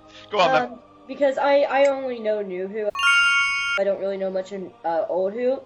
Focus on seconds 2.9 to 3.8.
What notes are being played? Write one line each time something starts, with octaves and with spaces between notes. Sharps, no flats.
C#6 F6 C#7 F7